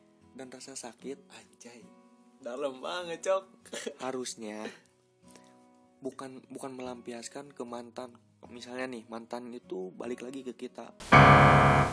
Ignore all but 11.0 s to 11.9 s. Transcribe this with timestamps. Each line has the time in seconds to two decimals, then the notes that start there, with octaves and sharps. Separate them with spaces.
11.12 G1 C#2 D6 C#7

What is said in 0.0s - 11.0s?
dan rasa sakit anjay dalam banget cok. Harusnya bukan bukan melampiaskan ke mantan. Misalnya nih mantan itu balik lagi ke kita.